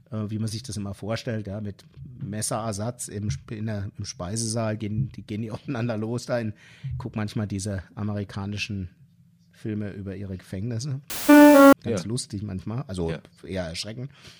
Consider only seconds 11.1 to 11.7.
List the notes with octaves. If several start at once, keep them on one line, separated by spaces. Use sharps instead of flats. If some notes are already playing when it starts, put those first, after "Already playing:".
D4
C#4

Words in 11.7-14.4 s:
Ganz ja. lustig manchmal, also ja. eher erschreckend.